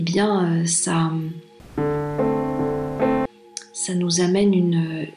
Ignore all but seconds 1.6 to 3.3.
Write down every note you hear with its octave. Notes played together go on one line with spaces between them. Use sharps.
D3
A3 C4
D3
A3 C4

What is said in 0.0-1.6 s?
bien ça